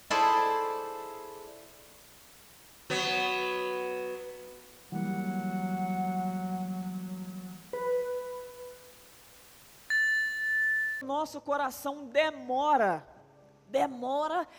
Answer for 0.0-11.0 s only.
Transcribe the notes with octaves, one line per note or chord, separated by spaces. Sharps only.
E4 G#4 A4 C5 D5
F#3 B3
E3 F#3 G3 A#3 F#5
B4
A6